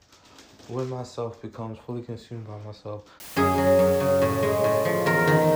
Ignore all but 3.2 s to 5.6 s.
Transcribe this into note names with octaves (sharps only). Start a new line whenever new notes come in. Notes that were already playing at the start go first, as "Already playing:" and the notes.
F#2 G#4
F#3
F#2
C#3
A2
G#3
A2
F3
E2 A#4
D#3